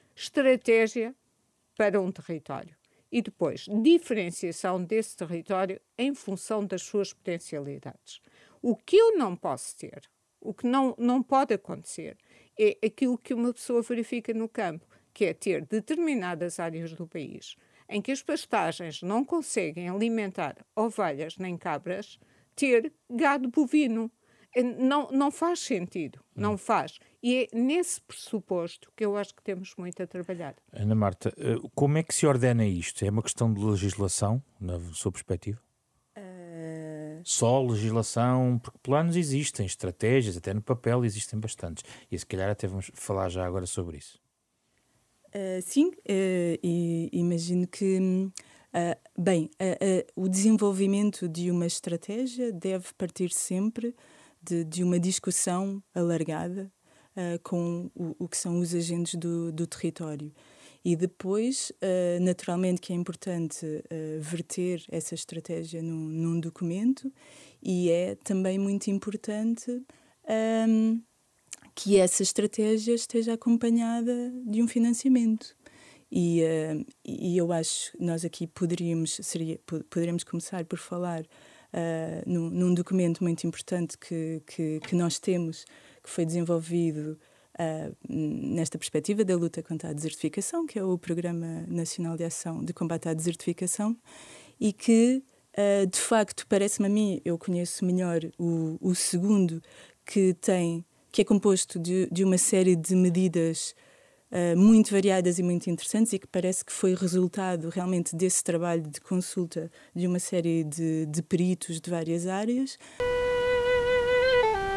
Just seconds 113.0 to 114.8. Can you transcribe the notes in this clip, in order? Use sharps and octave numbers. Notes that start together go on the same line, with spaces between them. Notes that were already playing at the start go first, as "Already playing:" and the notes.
Already playing: B4
C5
B4
A4
G4